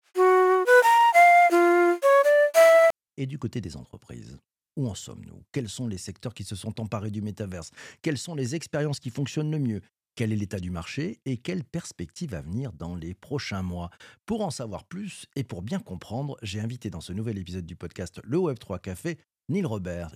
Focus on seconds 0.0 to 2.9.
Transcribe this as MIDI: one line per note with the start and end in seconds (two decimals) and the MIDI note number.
0.16 0.65 66
0.66 0.82 71
0.83 1.12 82
1.14 1.49 77
1.51 1.90 65
2.03 2.22 73
2.24 2.44 74
2.55 2.87 76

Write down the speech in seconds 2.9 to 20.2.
Et du côté des entreprises où en sommes-nous? Quels sont les secteurs qui se sont emparés du métaverse? Quelles sont les expériences qui fonctionnent le mieux? Quel est l'état du marché? Et quelles perspectives à venir dans les prochains mois? Pour en savoir plus et pour bien comprendre, j'ai invité dans ce nouvel épisode du podcast Le Web3 Café Neil Robert.